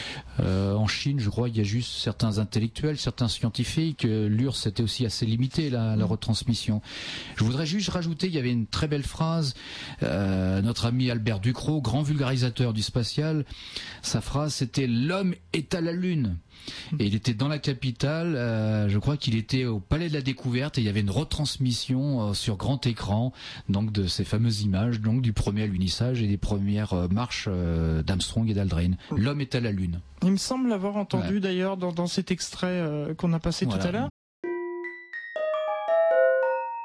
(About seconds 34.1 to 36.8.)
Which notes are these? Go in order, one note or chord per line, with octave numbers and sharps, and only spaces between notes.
F4
B6
A#6
D#5
D6
G#5
E5
C5
A#5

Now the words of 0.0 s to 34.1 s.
Euh, en Chine, je crois, il y a juste certains intellectuels, certains scientifiques. Euh, L'URSS était aussi assez limité la, la retransmission. Je voudrais juste rajouter, il y avait une très belle phrase. euh, notre ami Albert Ducrot, grand vulgarisateur du spatial, sa phrase c'était l'homme est à la lune. Et il était dans la capitale, euh, je crois qu'il était au Palais de la Découverte et il y avait une retransmission euh, sur grand écran donc de ces fameuses images donc du premier alunissage et des premières euh, marches euh, d'Armstrong et d'Aldrin. L'homme est à la lune. Il me semble l'avoir entendu Ouais. d'ailleurs dans, dans cet extrait euh, qu'on a passé tout à l'heure.